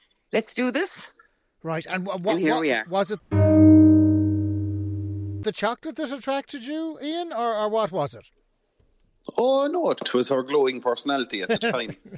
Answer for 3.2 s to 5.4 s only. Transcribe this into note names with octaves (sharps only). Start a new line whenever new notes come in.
G2 D#4